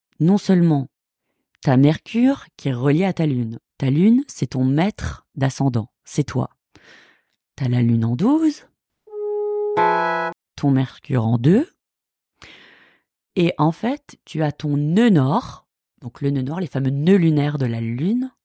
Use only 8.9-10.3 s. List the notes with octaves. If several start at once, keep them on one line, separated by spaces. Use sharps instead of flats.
G#4
F3 B4 E5 G#5